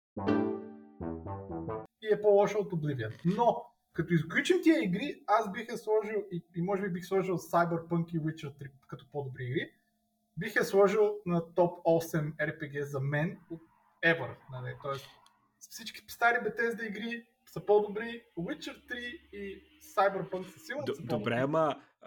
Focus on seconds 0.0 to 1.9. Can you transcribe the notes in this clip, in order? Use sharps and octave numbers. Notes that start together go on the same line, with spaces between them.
G2
A2 A3 D4 G4
E2
G2
E2
A2